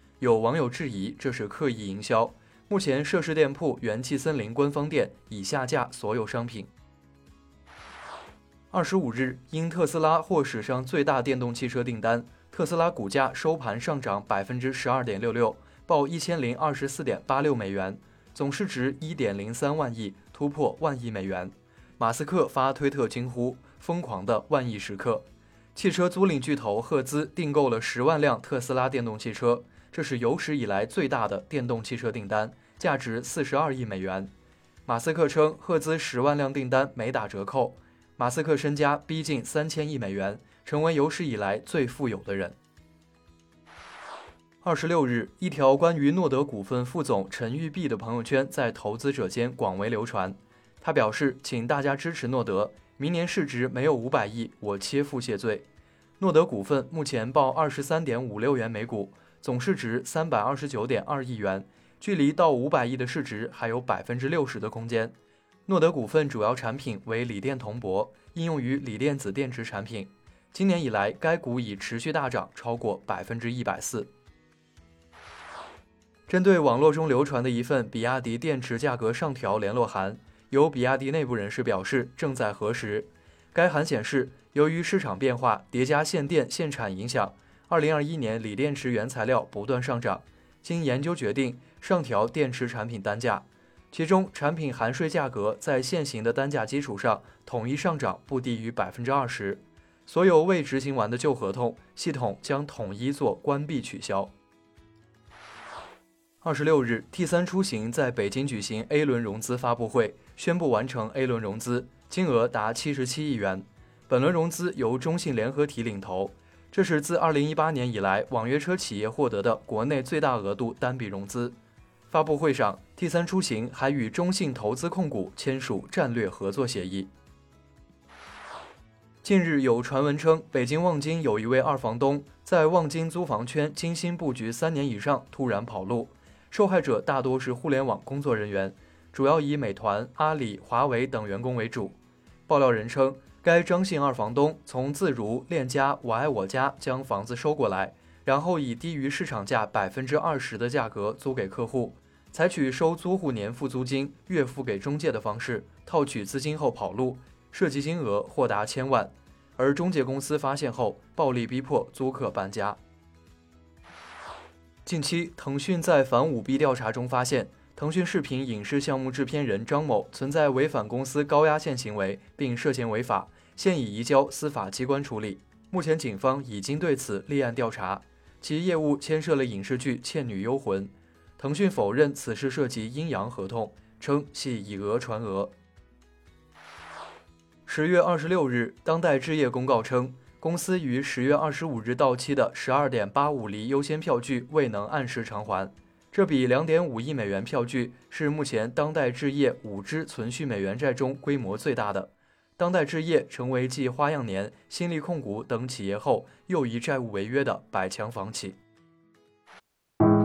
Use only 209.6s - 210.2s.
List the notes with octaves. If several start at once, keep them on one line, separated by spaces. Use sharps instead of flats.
A2 E3 G#3